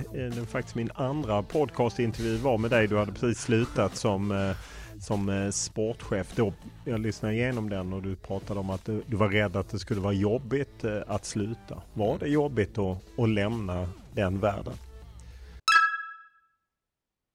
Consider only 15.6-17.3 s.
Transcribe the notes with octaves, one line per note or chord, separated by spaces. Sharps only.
E6 G#6